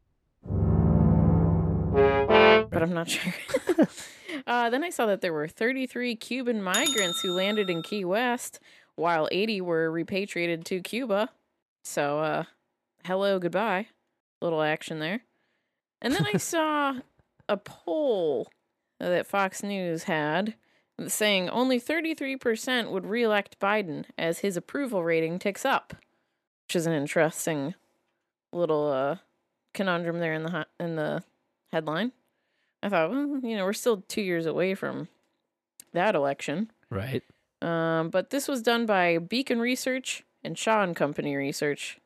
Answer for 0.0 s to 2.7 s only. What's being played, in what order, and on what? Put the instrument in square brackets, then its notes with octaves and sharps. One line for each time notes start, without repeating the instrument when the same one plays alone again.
[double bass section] A1 D2 G2
[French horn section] C#3 G#4
F3 G3 A3